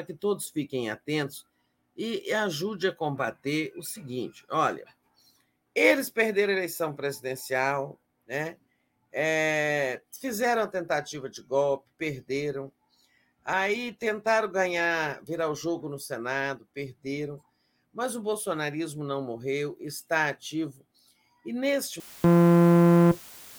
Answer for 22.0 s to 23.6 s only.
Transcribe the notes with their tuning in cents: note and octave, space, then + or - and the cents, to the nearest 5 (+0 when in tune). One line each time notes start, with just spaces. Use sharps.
F3 -30